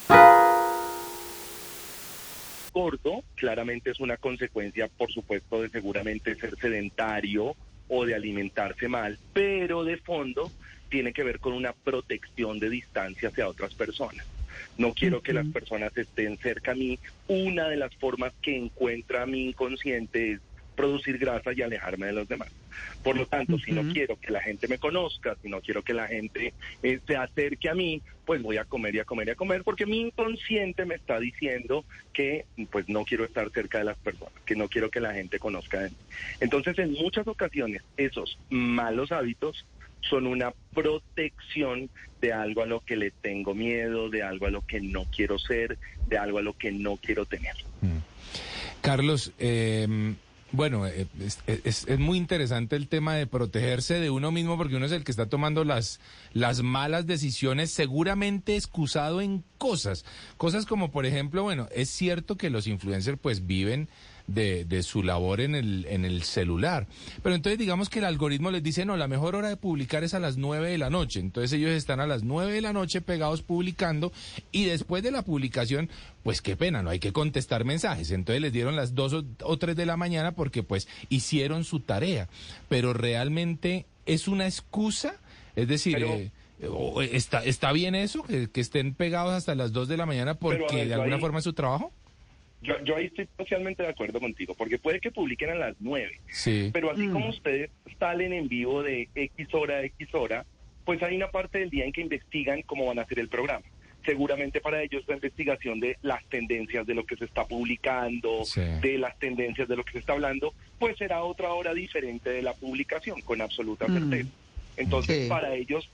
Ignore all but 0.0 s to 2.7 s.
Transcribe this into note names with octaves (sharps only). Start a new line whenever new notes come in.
F4 G#4 A#4 B4